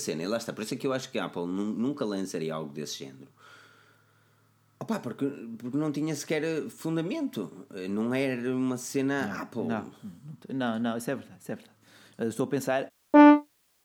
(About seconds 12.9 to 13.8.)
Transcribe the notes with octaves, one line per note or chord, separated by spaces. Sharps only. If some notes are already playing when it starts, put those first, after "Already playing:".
D4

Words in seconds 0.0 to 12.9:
cena, e lá está. Por isso é que eu acho que a Apple nu- nunca lançaria algo desse género. Opa, porque, porque não tinha sequer fundamento. Não era uma cena Apple. Não, não, não, isso é verdade, isso é verdade. Eu Estou a pensar